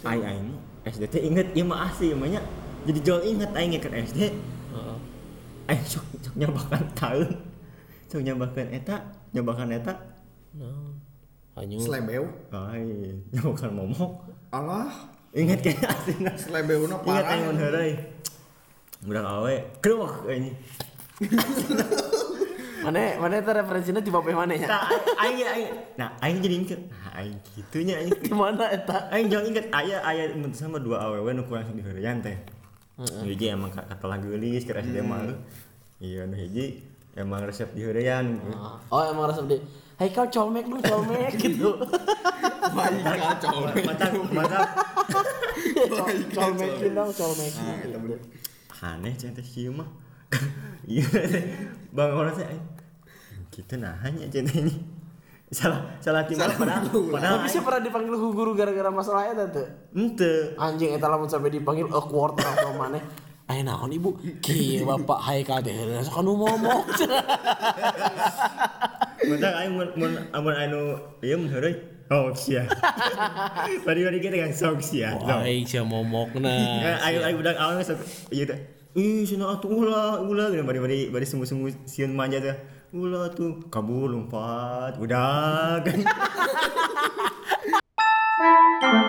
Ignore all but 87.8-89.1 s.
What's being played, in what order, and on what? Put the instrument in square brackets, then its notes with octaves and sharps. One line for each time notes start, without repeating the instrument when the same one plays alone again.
[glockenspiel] A5 E6 A6 E7
[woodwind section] E4
[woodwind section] C4 [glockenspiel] D6 F6 C7 G7
[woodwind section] A3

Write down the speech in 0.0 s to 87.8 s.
Aing aing mah SD teh inget ieu mah asli mah nya. Jadi jual inget aing ke SD. Heeh. Aing sok sok nyobakan tahu. Sok nyobakan eta, nyobakan eta. Nah, hanya Slebeu. Ai, nyobakan momok. Allah, Ingat kayak aslinya. slebeuna Ingat parah. aing mun heureuy. Budak awe, kruk ini. mana mana itu referensinya di bawah mana ya? Aing aing. Nah, aing jadi inget. Nah, aing gitunya aing. Di mana eta? Aing jangan inget aya aya sama dua awewe nu langsung diheureyan teh. Hiji emang ka- kata lagu geulis ke SD mah. Iya nu hiji emang resep diheureyan. Oh emang resep di Haikal colmek dong colmek gitu. Baiklah colmek. Mata mata colmek dong colmek. Nah, aneh teh sieu mah. Iya. Bang orang teh aing. Gitu nah hanya cenah ini. Salah salah timah padahal padahal Tapi sih pernah dipanggil guru gara-gara masalah eta tuh. Ente. Anjing eta lamun sampai dipanggil awkward atau mana? Ayo naon ibu? Kieu bapak Haikal sok anu momok. Mata aing mun mun amun anu ieu mun heureuy. Oh sia. Bari-bari kita kan sok sia. Wah, aing sia momokna. Ya, ayo ayo budak awal sok ieu teh. Ih, cenah atuh ulah, ulah gini bari-bari bari semu-semu sieun manja teh. Ulah tuh kabur lompat, budak.